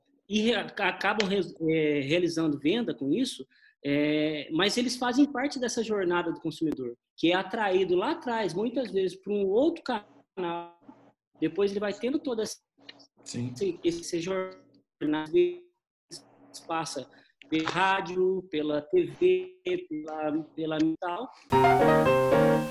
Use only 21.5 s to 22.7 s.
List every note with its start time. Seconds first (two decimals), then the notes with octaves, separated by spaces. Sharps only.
21.52 C3 A#5
21.64 F5
21.70 F#5
21.79 D#3 A#3 C#4
21.88 D#5
22.06 C3 C5
22.31 D#3 A#3 C#4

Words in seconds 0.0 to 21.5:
e acabam re, é, realizando venda com isso, é, mas eles fazem parte dessa jornada do consumidor, que é atraído lá atrás, muitas vezes, para um outro canal. Depois ele vai tendo toda essa. Esse, esse jornal passa pela rádio, pela TV, pela, pela tal,